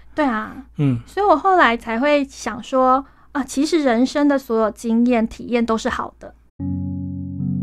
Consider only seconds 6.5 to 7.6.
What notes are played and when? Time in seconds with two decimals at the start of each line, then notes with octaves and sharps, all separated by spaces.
6.59 F#2 C#3 F#3 B3 C#4
7.39 C#3 F#3 B3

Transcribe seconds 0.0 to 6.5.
对啊，嗯，所以我后来才会想说啊，其实人生的所有经验、体验都是好的。